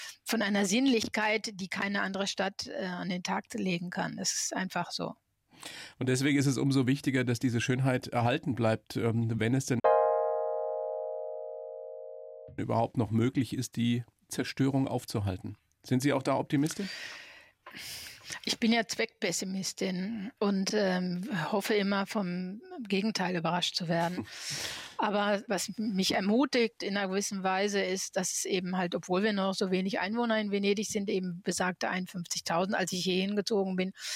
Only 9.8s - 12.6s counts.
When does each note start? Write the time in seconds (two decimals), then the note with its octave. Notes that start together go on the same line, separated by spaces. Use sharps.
9.84 A#4 C5 D#5 F5 G#5 C6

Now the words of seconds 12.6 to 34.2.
überhaupt noch möglich ist, die Zerstörung aufzuhalten. Sind Sie auch da Optimistin? Ich bin ja Zweckpessimistin und ähm, hoffe immer vom Gegenteil überrascht zu werden. Aber was mich ermutigt in einer gewissen Weise ist, dass es eben halt, obwohl wir noch so wenig Einwohner in Venedig sind, eben besagte 51.000. Als ich hier hingezogen bin,